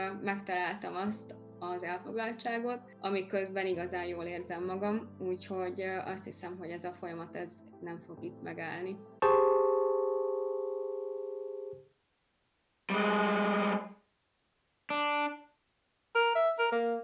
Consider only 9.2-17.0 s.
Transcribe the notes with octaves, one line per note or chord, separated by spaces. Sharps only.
G4 G#4 C5 A5 C#6
G3 G#3
D4
A#4
E5
A#4
A#3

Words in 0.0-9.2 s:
megtaláltam azt, az elfoglaltságot, amiközben igazán jól érzem magam, úgyhogy azt hiszem, hogy ez a folyamat ez nem fog itt megállni.